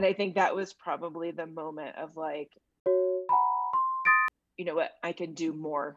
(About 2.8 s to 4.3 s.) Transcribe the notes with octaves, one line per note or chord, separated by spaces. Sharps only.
F#4 C#5
F#5 G#5 A#5 B5
C6
C6 D#6 A6 A#6 D7